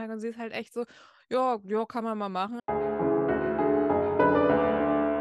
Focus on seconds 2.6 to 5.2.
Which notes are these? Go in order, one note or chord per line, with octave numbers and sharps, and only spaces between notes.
D2 G#4
C#3 E3 G#4
D2 F#4
D3 G#4
F#1 G#4
F#2 D3 B4
D5
D2
D3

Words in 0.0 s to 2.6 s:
Tag und sie ist halt echt so, ja, ja, kann man mal machen,